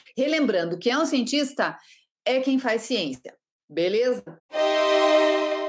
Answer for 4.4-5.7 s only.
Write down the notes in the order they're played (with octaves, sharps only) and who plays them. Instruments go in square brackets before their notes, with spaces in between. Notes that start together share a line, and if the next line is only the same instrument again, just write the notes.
[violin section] D#4 G4 D#5 E5 C6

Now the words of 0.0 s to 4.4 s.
Relembrando que é um cientista é quem faz ciência, beleza?